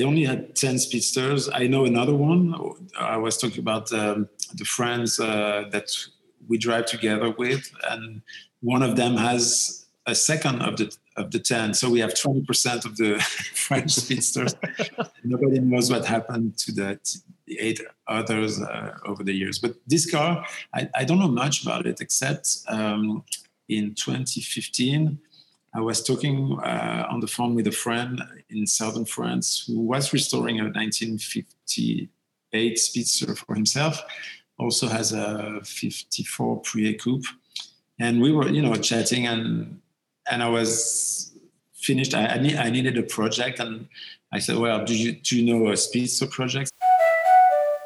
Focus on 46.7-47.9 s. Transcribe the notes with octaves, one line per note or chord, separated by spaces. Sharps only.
F#5
E5
F#5
D5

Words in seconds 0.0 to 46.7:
only had 10 speedsters. I know another one. I was talking about um, the friends uh, that we drive together with, and one of them has a second of the of the 10. So we have 20% of the French speedsters. Nobody knows what happened to the, the eight others uh, over the years. But this car, I, I don't know much about it except um, in 2015. I was talking uh, on the phone with a friend in southern France who was restoring a 1958 Speedster for himself. Also has a 54 Pre-A coupe, and we were, you know, chatting, and and I was finished. I I, need, I needed a project, and I said, "Well, do you do you know a Speedster project